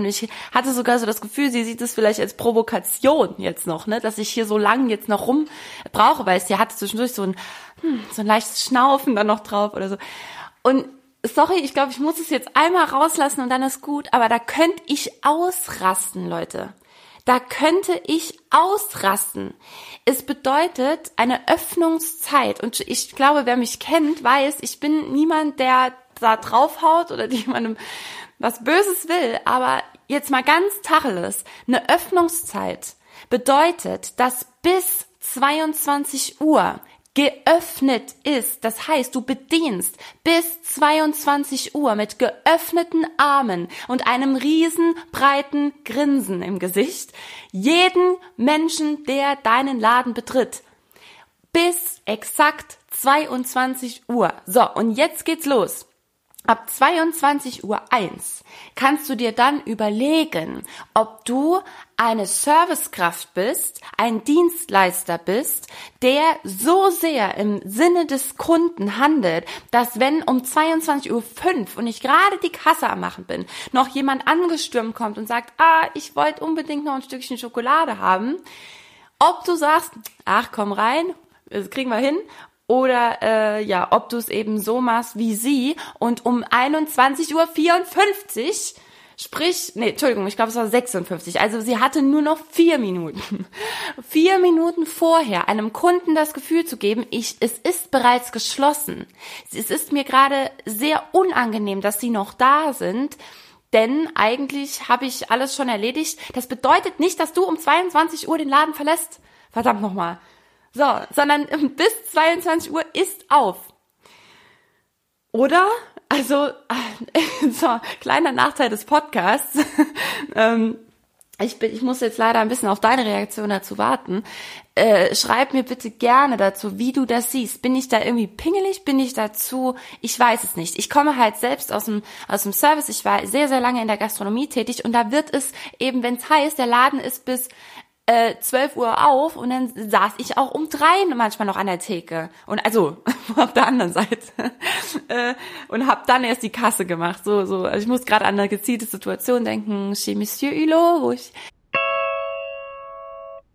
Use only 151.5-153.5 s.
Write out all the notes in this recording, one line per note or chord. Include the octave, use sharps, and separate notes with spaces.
C#5 E5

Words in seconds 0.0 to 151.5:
Ich hatte sogar so das Gefühl, sie sieht es vielleicht als Provokation jetzt noch, ne, dass ich hier so lang jetzt noch rum brauche, weil es hier hatte zwischendurch so ein, hm, so ein leichtes Schnaufen dann noch drauf oder so. Und sorry, ich glaube, ich muss es jetzt einmal rauslassen und dann ist gut, aber da könnte ich ausrasten, Leute. Da könnte ich ausrasten. Es bedeutet eine Öffnungszeit. Und ich glaube, wer mich kennt, weiß, ich bin niemand, der da draufhaut oder jemandem was Böses will. Aber jetzt mal ganz tacheles. Eine Öffnungszeit bedeutet, dass bis 22 Uhr geöffnet ist. Das heißt, du bedienst bis 22 Uhr mit geöffneten Armen und einem riesen breiten Grinsen im Gesicht jeden Menschen, der deinen Laden betritt. Bis exakt 22 Uhr. So, und jetzt geht's los. Ab 22 Uhr 1 kannst du dir dann überlegen, ob du eine Servicekraft bist, ein Dienstleister bist, der so sehr im Sinne des Kunden handelt, dass wenn um 22 Uhr 5 und ich gerade die Kasse am machen bin, noch jemand angestürmt kommt und sagt, ah, ich wollte unbedingt noch ein Stückchen Schokolade haben, ob du sagst, ach komm rein, das kriegen wir hin, oder äh, ja, ob du es eben so machst wie sie und um 21.54 Uhr Sprich, nee, Entschuldigung, ich glaube, es war 56. Also sie hatte nur noch vier Minuten. Vier Minuten vorher einem Kunden das Gefühl zu geben, ich, es ist bereits geschlossen. Es ist mir gerade sehr unangenehm, dass sie noch da sind. Denn eigentlich habe ich alles schon erledigt. Das bedeutet nicht, dass du um 22 Uhr den Laden verlässt. Verdammt nochmal. So, sondern bis 22 Uhr ist auf. Oder also, so, kleiner Nachteil des Podcasts. ähm, ich, bin, ich muss jetzt leider ein bisschen auf deine Reaktion dazu warten. Äh, schreib mir bitte gerne dazu, wie du das siehst. Bin ich da irgendwie pingelig? Bin ich dazu? Ich weiß es nicht. Ich komme halt selbst aus dem, aus dem Service. Ich war sehr, sehr lange in der Gastronomie tätig und da wird es eben, wenn es heißt, der Laden ist bis äh, 12 Uhr auf und dann saß ich auch um drei manchmal noch an der Theke. Und also auf der anderen Seite. äh, und habe dann erst die Kasse gemacht. So, so. Also ich muss gerade an eine gezielte Situation denken, chez Monsieur Hulot, wo ich